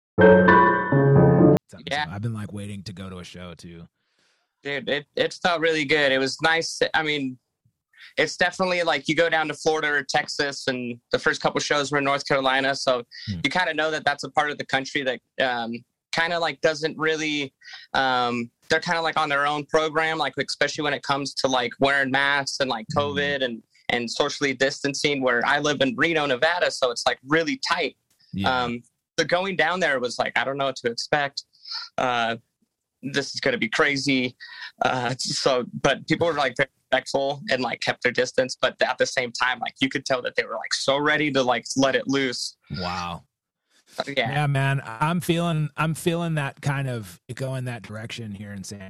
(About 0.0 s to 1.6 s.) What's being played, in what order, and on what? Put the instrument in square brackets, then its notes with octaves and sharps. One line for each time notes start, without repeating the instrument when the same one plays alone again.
[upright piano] F#2 A4 C5 C#5 A#5 G6
B5 C#6 F#6 G6 A6
C#3
F2
F2 D3 F3 F#3